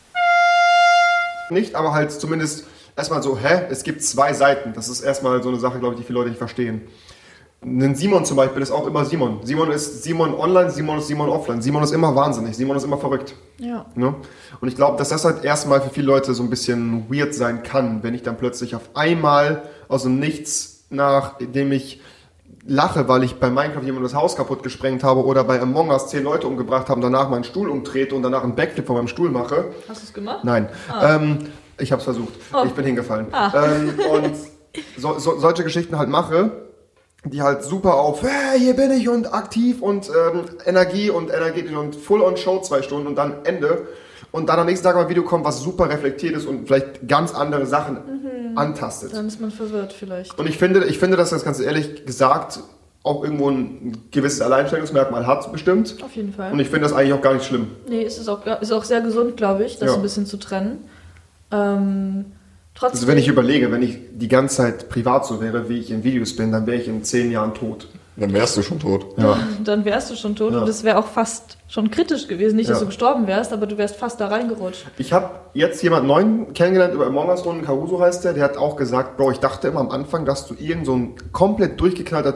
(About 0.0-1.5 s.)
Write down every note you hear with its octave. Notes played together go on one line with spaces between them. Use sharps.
F5